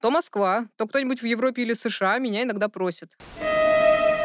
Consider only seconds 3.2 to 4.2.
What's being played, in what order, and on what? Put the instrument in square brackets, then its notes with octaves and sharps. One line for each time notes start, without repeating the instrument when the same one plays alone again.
[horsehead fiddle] D#5 E5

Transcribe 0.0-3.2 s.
То Москва, то кто-нибудь в Европе или США меня иногда просит.